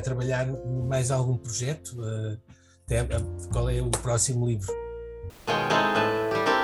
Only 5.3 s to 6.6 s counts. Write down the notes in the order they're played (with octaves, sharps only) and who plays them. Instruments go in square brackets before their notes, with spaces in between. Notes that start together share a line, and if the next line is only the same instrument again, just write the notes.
[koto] B2 D#3 G#3 F4 C#5 G5
G#3 C4 D#4 E4 G#4 A4
A2 B4 E5 A5
G3 G4
C4 E4 G4 A4 A#4